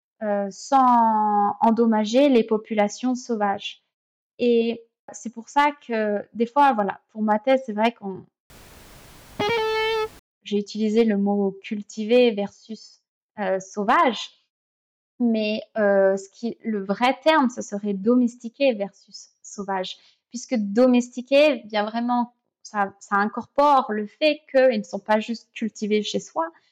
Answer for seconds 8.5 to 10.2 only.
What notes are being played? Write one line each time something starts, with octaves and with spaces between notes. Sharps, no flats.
G#4
A#4
A4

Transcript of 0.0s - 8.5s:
euh, sans endommager les populations sauvages. Et c'est pour ça que des fois, voilà, pour ma thèse, c'est vrai qu'on